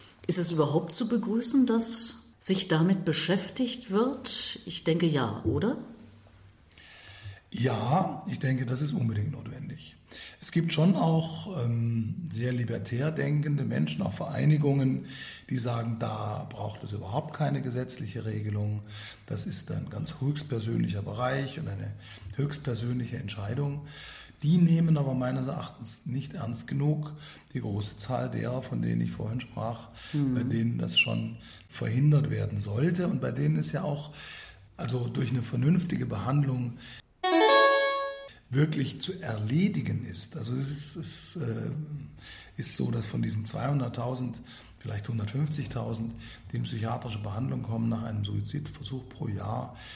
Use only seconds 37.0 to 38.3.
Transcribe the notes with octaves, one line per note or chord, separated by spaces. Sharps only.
F#4
E4
A4
C#5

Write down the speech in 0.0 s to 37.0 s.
Ist es überhaupt zu begrüßen, dass sich damit beschäftigt wird? Ich denke ja, oder? Ja, ich denke, das ist unbedingt notwendig. Es gibt schon auch ähm, sehr libertär denkende Menschen, auch Vereinigungen, die sagen, da braucht es überhaupt keine gesetzliche Regelung. Das ist ein ganz höchstpersönlicher Bereich und eine höchstpersönliche Entscheidung. Die nehmen aber meines Erachtens nicht ernst genug die große Zahl derer, von denen ich vorhin sprach, mhm. bei denen das schon verhindert werden sollte und bei denen es ja auch also durch eine vernünftige Behandlung